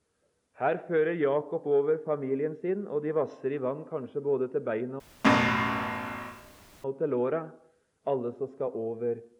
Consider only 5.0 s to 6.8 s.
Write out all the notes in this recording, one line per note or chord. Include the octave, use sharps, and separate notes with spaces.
A1 F#2 B2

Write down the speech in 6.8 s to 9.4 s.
og til låra, alle som skal over